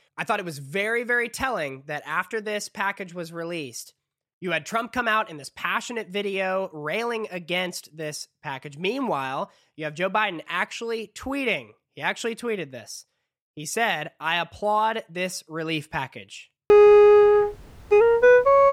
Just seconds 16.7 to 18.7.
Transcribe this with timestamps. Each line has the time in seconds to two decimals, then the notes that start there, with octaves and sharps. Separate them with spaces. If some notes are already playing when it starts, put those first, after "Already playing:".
Already playing: G#4
17.92 G#4
18.01 A#4
18.22 B4
18.46 C#5